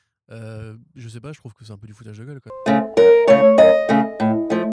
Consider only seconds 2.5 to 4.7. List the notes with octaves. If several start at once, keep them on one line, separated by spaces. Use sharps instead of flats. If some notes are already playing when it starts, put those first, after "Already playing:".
Already playing: C5
C#3 A3
F#2 A#4
C#3 A3 C#5
F#2 D#5
C#3 A3
A2
F3 A3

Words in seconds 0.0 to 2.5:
Euh, je sais pas, je trouve que c'est un peu du foutage de gueule quand